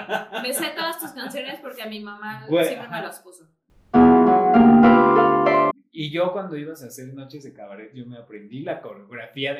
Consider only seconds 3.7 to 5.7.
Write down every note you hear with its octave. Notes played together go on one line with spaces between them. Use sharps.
B2 E3 F#3 B3 F4 G#4
F#3
D2 A#3 G4 F5
F4 B4 F5 D6 E6
A4 F5
C5 D5 E5 A5 C6